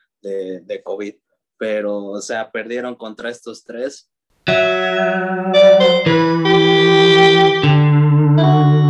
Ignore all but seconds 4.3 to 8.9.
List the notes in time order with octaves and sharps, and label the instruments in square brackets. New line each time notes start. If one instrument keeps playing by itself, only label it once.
[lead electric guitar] F#3 [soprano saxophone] E5
[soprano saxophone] D5
C5
[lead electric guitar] E3 [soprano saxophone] B4
[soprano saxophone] G4
[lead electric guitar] D3
[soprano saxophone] E4
F#4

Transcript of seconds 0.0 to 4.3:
de, de COVID. Pero, o sea, perdieron contra estos tres.